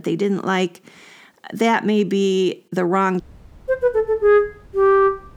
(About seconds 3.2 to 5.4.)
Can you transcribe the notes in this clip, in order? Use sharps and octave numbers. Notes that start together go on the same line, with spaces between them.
C5
B4
A4
A4
G#4
G4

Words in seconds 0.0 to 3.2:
they didn't like, that may be the wrong